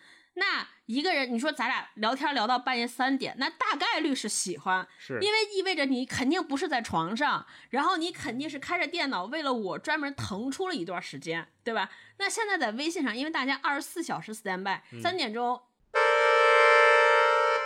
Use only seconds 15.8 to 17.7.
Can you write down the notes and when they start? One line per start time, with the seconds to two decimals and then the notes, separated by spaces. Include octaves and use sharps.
15.95 A4 A#4 C5 D5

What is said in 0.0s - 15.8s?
那一个人，你说咱俩聊天聊到半夜三点，那大概率是喜欢，是。因为意味着你肯定不是在床上，然后你肯定是开着电脑，为了我专门腾出了一段时间，对吧？那现在在微信上，因为大家二十四小时 stand by，三点钟